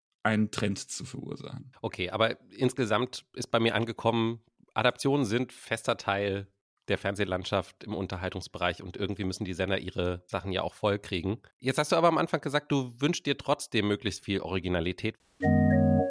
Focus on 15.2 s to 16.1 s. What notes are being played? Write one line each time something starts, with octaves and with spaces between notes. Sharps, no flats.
F#2 D#3 G#3 B3 D#5
C#5